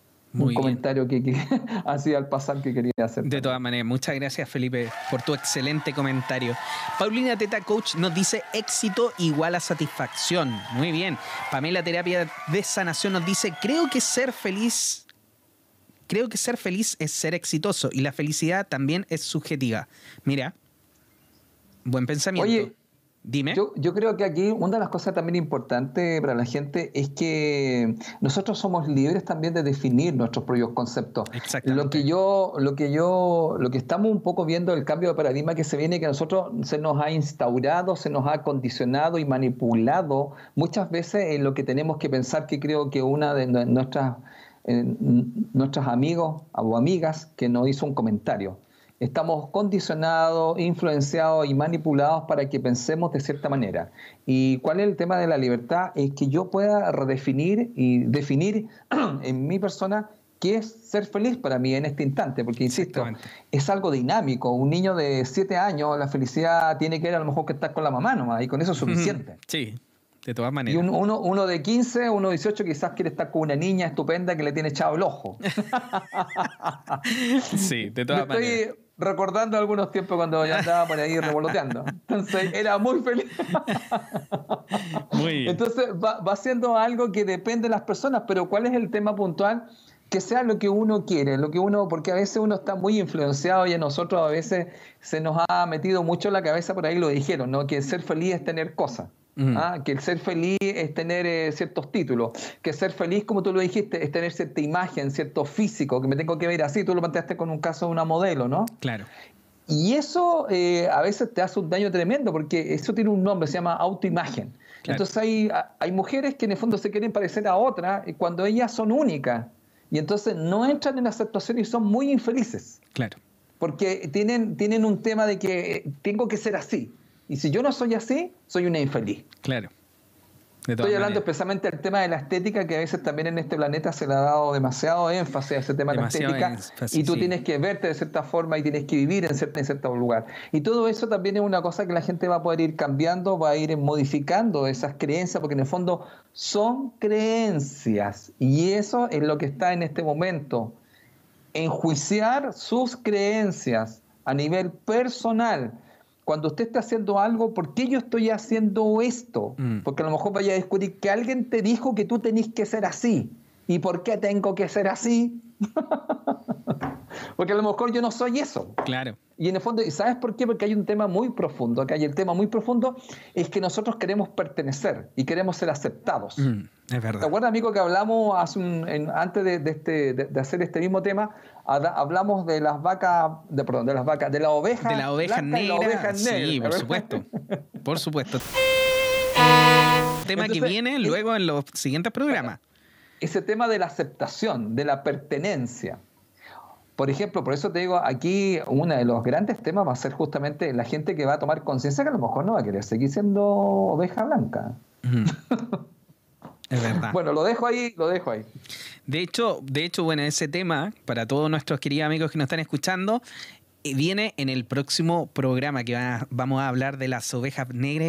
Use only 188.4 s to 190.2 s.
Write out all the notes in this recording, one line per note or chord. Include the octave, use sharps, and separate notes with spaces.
C5
D#3 B3 B4